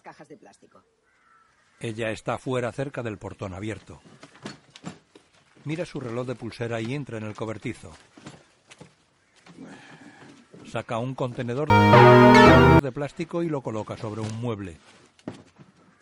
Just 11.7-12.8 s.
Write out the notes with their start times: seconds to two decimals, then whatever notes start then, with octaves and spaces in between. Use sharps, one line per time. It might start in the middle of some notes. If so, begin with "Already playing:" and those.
Already playing: G#2 A#4
11.93 B2 G#3
12.34 A4
12.45 E2 C3 E3 A#4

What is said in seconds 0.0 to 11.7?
cajas de plástico? ella está fuera cerca del portón abierto. Mira su reloj de pulsera y entra en el cobertizo. Saca un contenedor